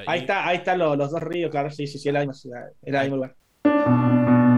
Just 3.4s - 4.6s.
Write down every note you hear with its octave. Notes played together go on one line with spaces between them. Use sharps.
D4
B2
B2
B2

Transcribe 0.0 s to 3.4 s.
Ahí y está, ahí están los, los dos ríos, claro, sí, sí, sí, es la misma ciudad, era el mismo lugar.